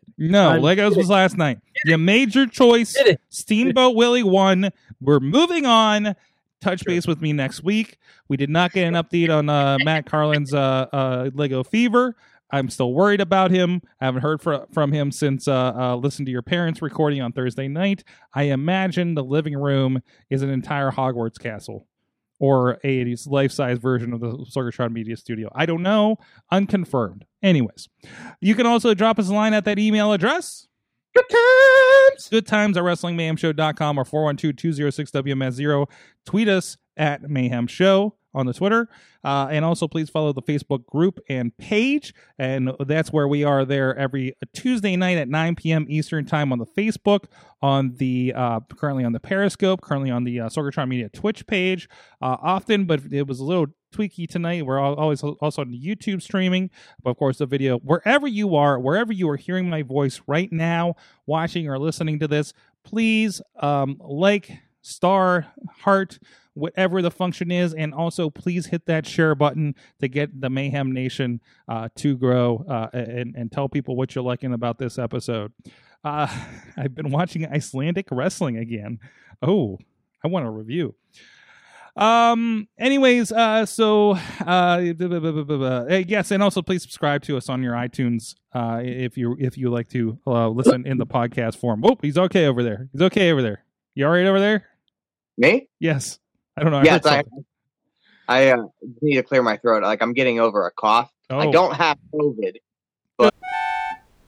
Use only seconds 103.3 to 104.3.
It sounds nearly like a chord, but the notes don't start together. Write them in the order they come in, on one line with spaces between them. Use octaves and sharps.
F#5 G5 A5